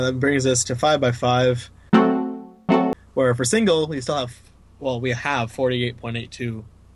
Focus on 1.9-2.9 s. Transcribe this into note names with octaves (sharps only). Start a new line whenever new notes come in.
F#3 A3 C4 F#4 A4
F#3 A3 C4 F#4 A4